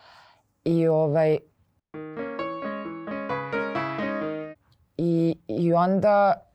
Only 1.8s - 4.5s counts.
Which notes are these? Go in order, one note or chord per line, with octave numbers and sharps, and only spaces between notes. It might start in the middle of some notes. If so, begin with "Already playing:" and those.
D#3
A#3 C#4
E3 C#5
G#3 C#4
E3
G#3 C#4
C#3 B4
G#3 C#4 A#4
C#3 E4
G#3 C#4 D#4
D#3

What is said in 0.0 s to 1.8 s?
I ovaj,